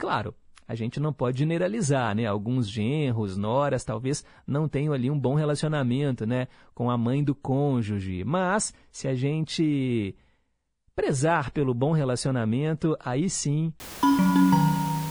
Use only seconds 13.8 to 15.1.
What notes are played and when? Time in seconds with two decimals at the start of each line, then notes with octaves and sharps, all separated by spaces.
14.03 C#4 B5
14.19 F#3
14.36 C#4
14.52 D#3 A#5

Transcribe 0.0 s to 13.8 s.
claro, a gente não pode generalizar, né? Alguns genros, noras, talvez não tenham ali um bom relacionamento, né? Com a mãe do cônjuge. Mas, se a gente prezar pelo bom relacionamento, aí sim